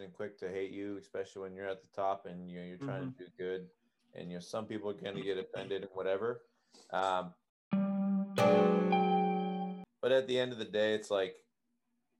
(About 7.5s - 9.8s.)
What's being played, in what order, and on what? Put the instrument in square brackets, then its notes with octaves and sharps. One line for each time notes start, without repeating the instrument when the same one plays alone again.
[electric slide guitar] G3
[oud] F#3 G#3 D4 [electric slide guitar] B4 C5 G5
[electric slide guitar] G5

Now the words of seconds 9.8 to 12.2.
but at the end of the day, it's like